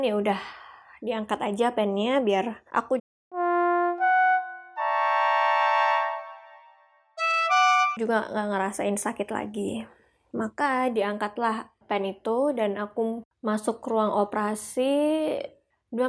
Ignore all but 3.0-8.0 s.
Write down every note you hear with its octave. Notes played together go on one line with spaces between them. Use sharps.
F4
F#5
D5 E5 G5 A5 A#5 C#6
E5
F#5 D6